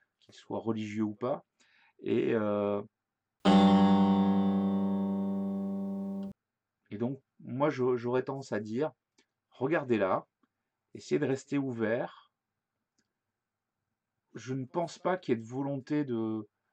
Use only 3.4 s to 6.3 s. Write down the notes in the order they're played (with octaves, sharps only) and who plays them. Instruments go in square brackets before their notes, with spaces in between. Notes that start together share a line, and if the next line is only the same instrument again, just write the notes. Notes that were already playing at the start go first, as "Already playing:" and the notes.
[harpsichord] G2 F#3